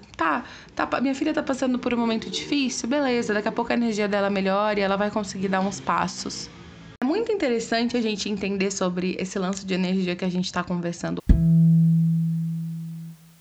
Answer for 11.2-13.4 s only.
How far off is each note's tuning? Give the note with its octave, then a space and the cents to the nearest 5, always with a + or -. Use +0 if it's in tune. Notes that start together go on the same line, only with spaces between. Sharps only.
E3 -5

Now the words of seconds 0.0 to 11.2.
Tá, tá, minha filha tá passando por um momento difícil, beleza, daqui a pouco a energia dela melhora e ela vai conseguir dar uns passos. Muito interessante a gente entender sobre esse lance de energia que a gente está conversando